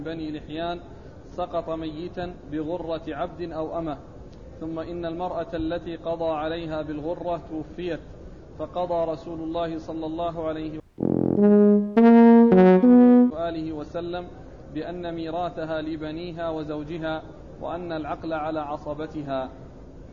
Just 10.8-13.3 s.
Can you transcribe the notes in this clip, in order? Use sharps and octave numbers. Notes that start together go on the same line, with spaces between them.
F1
G#3
A#3
F#3
B3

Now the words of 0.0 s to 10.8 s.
بني لحيان سقط ميتا بغرة عبد أو أمة ثم إن المرأة التي قضى عليها بالغرة توفيت فقضى رسول الله صلى الله عليه